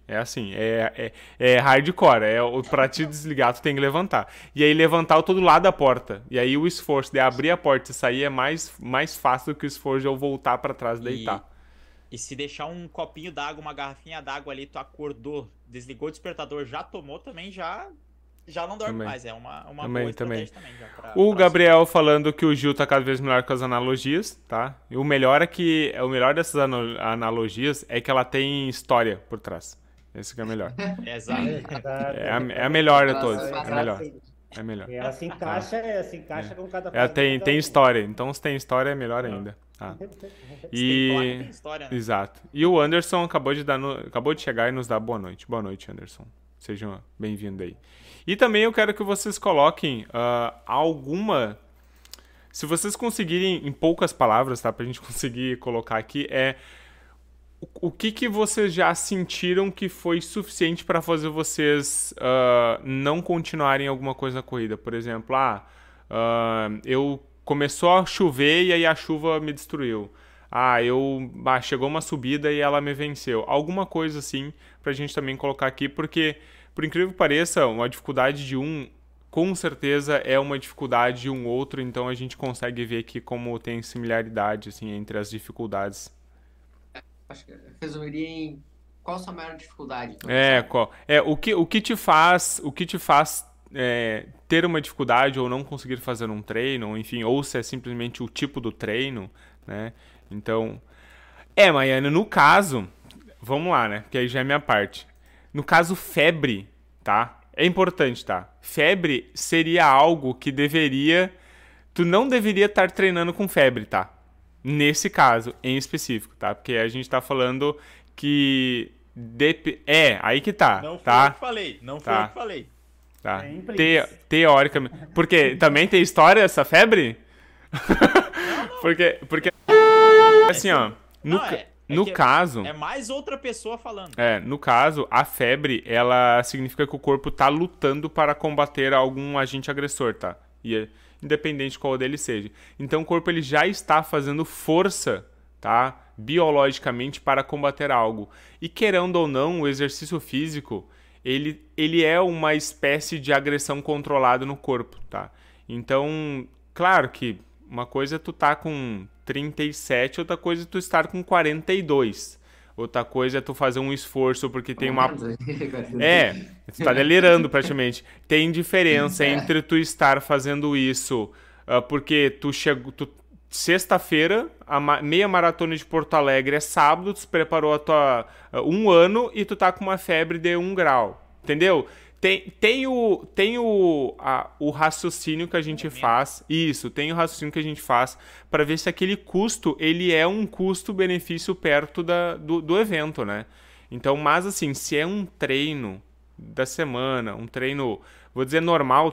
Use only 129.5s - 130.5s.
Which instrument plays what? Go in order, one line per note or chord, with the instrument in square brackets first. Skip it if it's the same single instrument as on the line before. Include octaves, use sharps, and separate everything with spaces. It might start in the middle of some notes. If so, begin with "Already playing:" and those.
[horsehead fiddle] A4